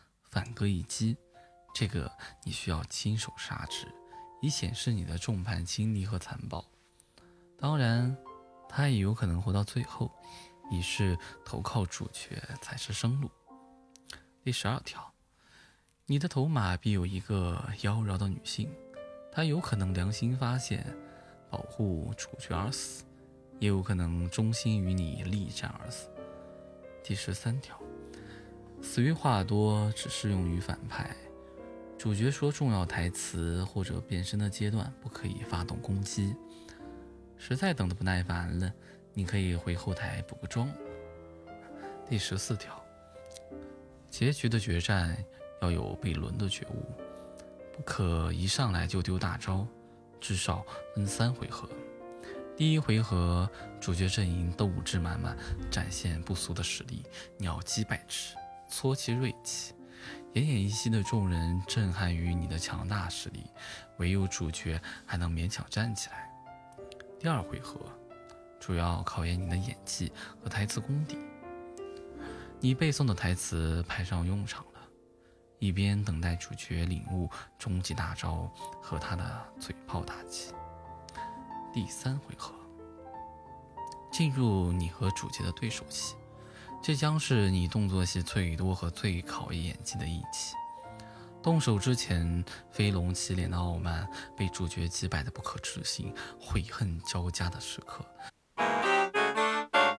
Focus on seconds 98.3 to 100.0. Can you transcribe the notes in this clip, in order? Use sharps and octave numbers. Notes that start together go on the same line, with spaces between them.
G#2 B2 E3 G#3 A#3
F#3 C4 D#4 G4
C#3 G#3 A3 F#4 G#4
A3 D4 A4
G#2 A3 D4 F#4 C#5 F5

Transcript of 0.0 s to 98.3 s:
反戈一击，这个你需要亲手杀之，以显示你的众叛亲离和残暴。当然，他也有可能活到最后。以示投靠主角才是生路。第十二条，你的头马必有一个妖娆的女性，她有可能良心发现，保护主角而死，也有可能忠心与你力战而死。第十三条，死于话多只适用于反派，主角说重要台词或者变身的阶段不可以发动攻击。实在等得不耐烦了。你可以回后台补个妆。第十四条，结局的决战要有被轮的觉悟，不可一上来就丢大招，至少分三回合。第一回合，主角阵营斗志满满，展现不俗的实力，你要击败之，挫其锐气。奄奄一息的众人震撼于你的强大实力，唯有主角还能勉强站起来。第二回合。主要考验你的演技和台词功底。你背诵的台词派上用场，一边等待主角领悟终极大招和他的嘴炮打击。第三回合，进入你和主角的对手戏，这将是你动作戏最多和最考验演技的一期。动手之前，飞龙起脸的傲慢，被主角击败的不可置信，悔恨交加的时刻，